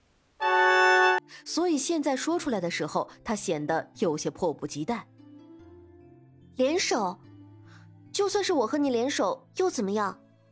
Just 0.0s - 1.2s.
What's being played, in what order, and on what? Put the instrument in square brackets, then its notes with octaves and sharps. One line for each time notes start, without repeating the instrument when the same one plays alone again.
[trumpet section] F#4 G#4 C#5 A5